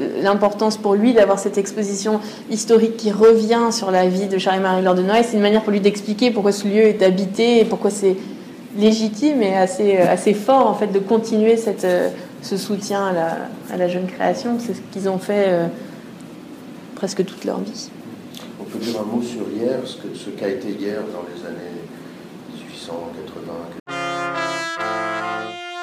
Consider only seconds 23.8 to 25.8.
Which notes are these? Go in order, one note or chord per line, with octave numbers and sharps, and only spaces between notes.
C#3 F3 F4
E4
A2 F3 E4
F4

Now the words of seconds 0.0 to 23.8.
l'importance pour lui d'avoir cette exposition historique qui revient sur la vie de Charles-Marie Laure de Noël. C'est une manière pour lui d'expliquer pourquoi ce lieu est habité et pourquoi c'est légitime et assez, assez fort en fait de continuer cette, ce soutien à la, à la jeune création. C'est ce qu'ils ont fait euh, presque toute leur vie. On peut dire un mot sur hier, ce qu'a ce qu'a été hier dans les années 1880,